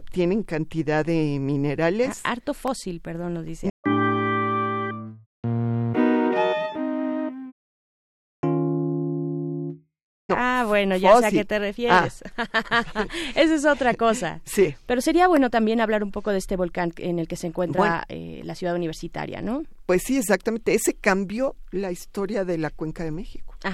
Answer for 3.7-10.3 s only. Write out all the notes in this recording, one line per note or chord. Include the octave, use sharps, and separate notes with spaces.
A2 D4 G4 D5
A#2
B3 D#4 F#4 A#4
D#5 A5
C4 D#4
D#3 C#4 F4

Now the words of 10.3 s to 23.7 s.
ah, bueno, ya sé a qué te refieres. Ah. Esa es otra cosa. Sí. Pero sería bueno también hablar un poco de este volcán en el que se encuentra la ciudad universitaria, ¿no? Pues sí, exactamente. Ese cambió la historia de la Cuenca de México.